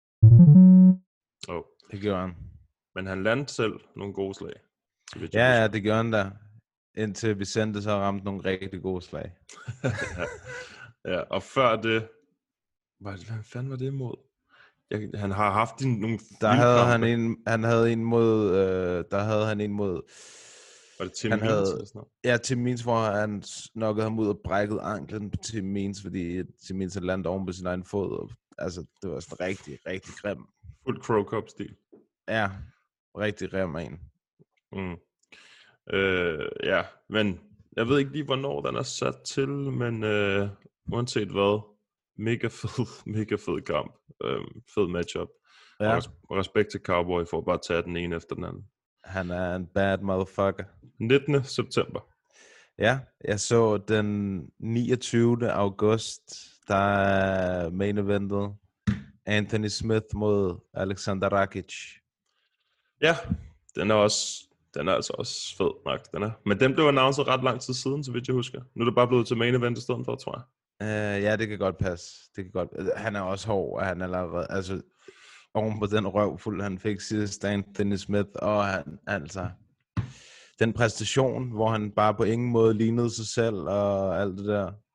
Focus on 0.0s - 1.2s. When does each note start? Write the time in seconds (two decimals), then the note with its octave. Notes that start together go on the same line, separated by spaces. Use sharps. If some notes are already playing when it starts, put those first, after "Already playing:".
0.22 A2
0.31 A#2
0.39 F3
0.47 D3
0.55 F#3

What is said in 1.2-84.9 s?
Oh. Det gjorde han. Men han landte selv nogle gode slag. Ja, ja, det gjorde han da. Indtil Vicente så ramte nogle rigtig gode slag. ja, og før det... Hvad fanden var det imod? Jeg, han har haft en, nogle... Der havde han en, han havde en mod... Øh, der havde han en mod... Var det Tim han Means havde, sådan noget? Ja, Tim Means, hvor han nokkede ham ud og brækkede anklen på Tim Means, fordi Tim Means havde landet oven på sin egen fod. Og, altså, det var sådan rigtig, rigtig grim. Fuld Crow Cup-stil. Ja, rigtig grim en. Mm. Øh, ja, men jeg ved ikke lige, hvornår den er sat til, men øh, uanset hvad, mega fed, mega fed kamp. Øh, fed matchup. Ja. Og respekt til Cowboy for at bare tage den ene efter den anden. Han er en bad motherfucker. 19. september. Ja, jeg så den 29. august, der er main eventet Anthony Smith mod Alexander Rakic. Ja, den er også den er altså også fed nok, den er. Men den blev announceret ret lang tid siden, så vidt jeg husker. Nu er det bare blevet til main event i stedet for, tror jeg. Uh, ja, det kan godt passe. Det kan godt. Han er også hård, og han er allerede, altså, oven på den røvfuld, han fik sidst, Anthony Smith, og han, altså, den præstation, hvor han bare på ingen måde lignede sig selv, og alt det der.